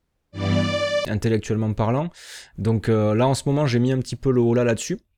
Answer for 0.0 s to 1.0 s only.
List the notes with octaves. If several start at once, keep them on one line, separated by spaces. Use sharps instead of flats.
G2 E3 B3 D5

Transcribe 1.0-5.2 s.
intellectuellement parlant. Donc là en ce moment j'ai mis un petit peu le haut là